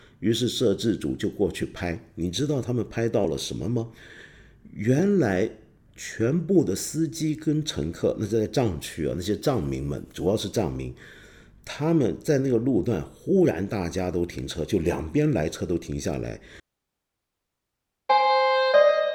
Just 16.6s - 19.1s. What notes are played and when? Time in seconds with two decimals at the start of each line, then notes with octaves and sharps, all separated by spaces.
18.10 C5 G#5
18.74 D5 D#5